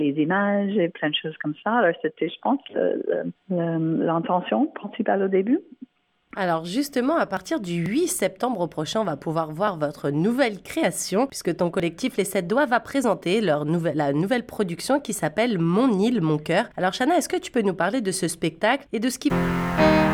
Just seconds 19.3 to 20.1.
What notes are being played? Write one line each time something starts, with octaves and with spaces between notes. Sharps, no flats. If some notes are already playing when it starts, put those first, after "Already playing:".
Already playing: F2 C3 F3
D#2 D#3 G3 D#4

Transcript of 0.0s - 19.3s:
les images et plein de choses comme ça. Alors, c'était, je pense, l'intention principale au début. Alors justement, à partir du 8 septembre prochain, on va pouvoir voir votre nouvelle création, puisque ton collectif Les Sept Doigts va présenter leur nouvelle, la nouvelle production qui s'appelle Mon île, mon cœur. Alors Chana, est-ce que tu peux nous parler de ce spectacle et de ce qui